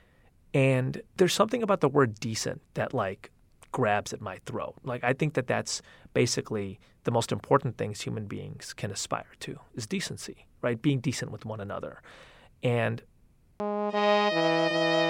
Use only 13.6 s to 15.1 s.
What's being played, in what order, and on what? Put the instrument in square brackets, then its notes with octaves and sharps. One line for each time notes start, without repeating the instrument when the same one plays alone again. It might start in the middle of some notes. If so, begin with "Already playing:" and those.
Already playing: [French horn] G#3
[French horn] G#3 [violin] D#5
[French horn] E3
E3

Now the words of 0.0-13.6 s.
And there's something about the word decent that like grabs at my throat. Like I think that that's basically the most important things human beings can aspire to is decency, right? Being decent with one another. And